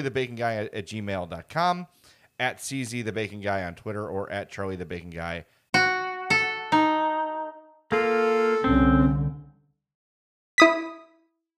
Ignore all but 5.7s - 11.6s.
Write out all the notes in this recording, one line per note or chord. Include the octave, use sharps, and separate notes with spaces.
F#4
A4
D#4
A#3 F4 A4
C2 D3 C4 C#4
E4 D#6 B6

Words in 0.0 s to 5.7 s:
the Bacon Guy at, at gmail.com, at CZ the Bacon Guy on Twitter, or at Charlie the Bacon Guy